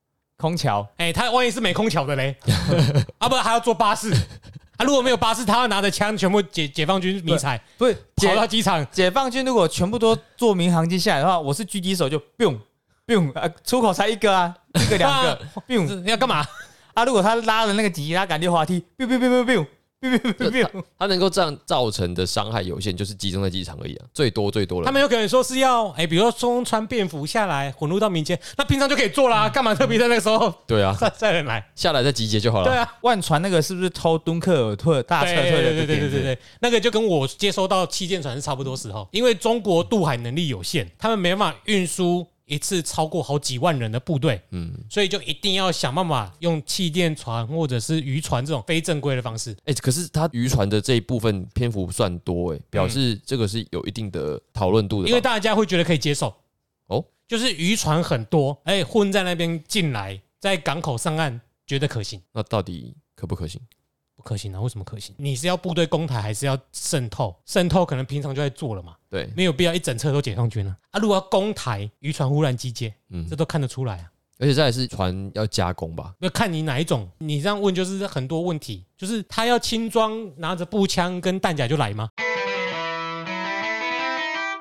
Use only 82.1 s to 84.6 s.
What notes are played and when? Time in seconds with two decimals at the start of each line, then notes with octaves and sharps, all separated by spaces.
82.19 A3 B4
82.37 G3
82.47 G3
82.54 F#3
82.67 F#3
82.73 E3 E4
83.27 F#3 E4
83.44 G3
83.63 A3
83.80 B3 E4
83.91 B3
83.99 C4
84.17 D#4
84.35 G4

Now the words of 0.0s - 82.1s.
空桥。哎，他万一是没空桥的嘞，啊，不，还要坐巴士。啊，如果没有巴士，他要拿着枪全部解解放军迷彩不是跑到解机场，解放军，如果全部都坐民航机下来的话，我是狙击手就 biu biu 啊，出口才一个啊，一个两个 biu 你要干嘛？啊，如果他拉了那个急拉杆溜滑梯 biu biu biu biu biu biu biu biu biu，它能够这样造成的伤害有限，就是集中在机场而已啊，最多最多了。他们有可能说是要，哎，比如说中穿便服下来，混入到民间，那平常就可以做啦，干嘛特别在那个时候 对啊，再再来？下来再集结就好了。对啊，万船那个是不是偷敦刻尔特大撤退的对对对对？对对，那个就跟我接收到气舰船是差不多时候，因为中国渡海能力有限，他们没办法运输一次超过好几万人的部队，嗯，所以就一定要想办法用气垫船或者是渔船这种非正规的方式。哎、可是他渔船的这一部分篇幅算多哎、表示这个是有一定的讨论度的吧。因为大家会觉得可以接受哦，就是渔船很多，哎，混在那边进来，在港口上岸，觉得可行。那到底可不可行？不可行啊？为什么可行？你是要部队攻台，还是要渗透？渗透可能平常就在做了嘛，对，没有必要一整车都解放军啊。啊，如果要攻台，渔船忽然集结，嗯这，都看得出来啊。而且再来是船要加工吧？要看你哪一种，你这样问就是很多问题，就是他要轻装拿着步枪跟弹夹就来吗？